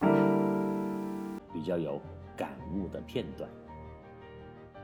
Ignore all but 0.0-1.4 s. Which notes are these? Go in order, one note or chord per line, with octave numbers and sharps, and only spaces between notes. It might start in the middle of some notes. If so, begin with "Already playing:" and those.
D3 G3 A#3 E4 A#4